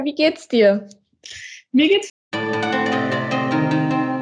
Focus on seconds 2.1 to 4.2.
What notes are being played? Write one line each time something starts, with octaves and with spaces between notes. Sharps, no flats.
A2 D5
A2
F#5
C4
D5
C3 D#5
C3 D5
C4 D#5
D#3 A#4
D#3
C4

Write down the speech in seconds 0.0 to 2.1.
wie geht's dir? Mir geht's